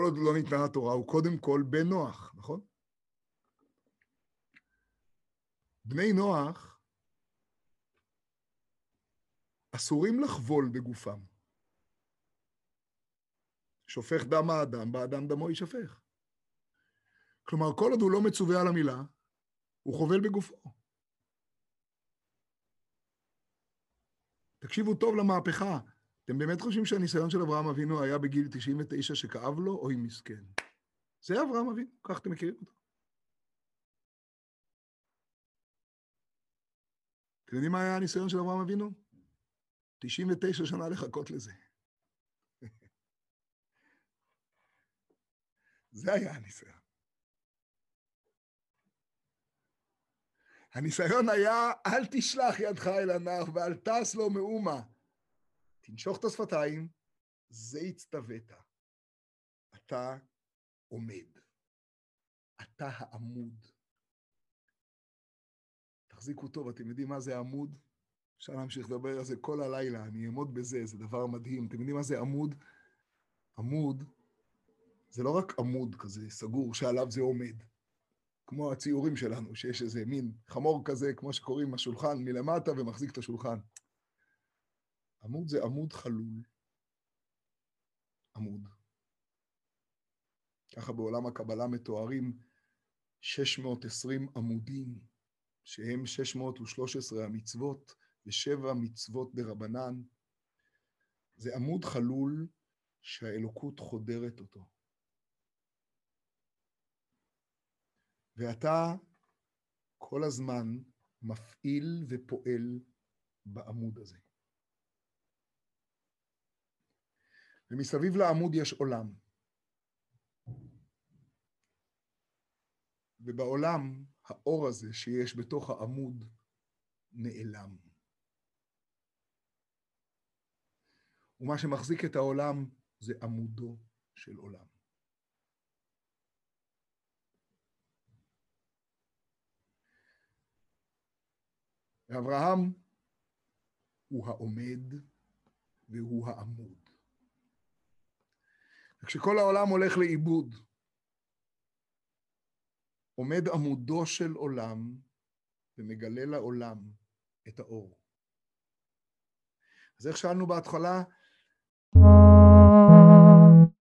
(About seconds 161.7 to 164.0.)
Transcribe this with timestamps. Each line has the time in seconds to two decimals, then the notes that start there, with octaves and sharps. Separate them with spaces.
161.95 F2 G#3
162.88 E3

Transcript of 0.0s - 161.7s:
עוד לא ניתנה התורה, הוא קודם כל בן נוח, נכון? בני נוח אסורים לחבול בגופם. שופך דם האדם, באדם דמו יישפך. כלומר, כל עוד הוא לא מצווה על המילה, הוא חובל בגופו. תקשיבו טוב למהפכה. אתם באמת חושבים שהניסיון של אברהם אבינו היה בגיל 99 שכאב לו, או עם מסכן? זה אברהם אבינו, כך אתם מכירים אותו. אתם יודעים מה היה הניסיון של אברהם אבינו? 99 שנה לחכות לזה. זה היה הניסיון. הניסיון היה, אל תשלח ידך אל הנער ואל טס לו מאומה. תנשוך את השפתיים, זה הצטווית. אתה עומד. אתה העמוד. תחזיקו טוב, אתם יודעים מה זה עמוד? אפשר להמשיך לדבר על זה כל הלילה, אני אעמוד בזה, זה דבר מדהים. אתם יודעים מה זה עמוד? עמוד זה לא רק עמוד כזה סגור שעליו זה עומד, כמו הציורים שלנו, שיש איזה מין חמור כזה, כמו שקוראים השולחן מלמטה ומחזיק את השולחן. עמוד זה עמוד חלול. עמוד. ככה בעולם הקבלה מתוארים 620 עמודים, שהם 613 המצוות ושבע מצוות דרבנן. זה עמוד חלול שהאלוקות חודרת אותו. ואתה כל הזמן מפעיל ופועל בעמוד הזה. ומסביב לעמוד יש עולם. ובעולם האור הזה שיש בתוך העמוד נעלם. ומה שמחזיק את העולם זה עמודו של עולם. ואברהם הוא העומד והוא העמוד. וכשכל העולם הולך לאיבוד, עומד עמודו של עולם ומגלה לעולם את האור. אז איך שאלנו בהתחלה,